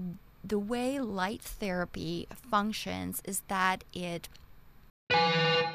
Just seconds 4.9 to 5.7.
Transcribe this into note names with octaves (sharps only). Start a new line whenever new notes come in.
B4 G#5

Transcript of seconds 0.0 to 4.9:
the way light therapy functions is that it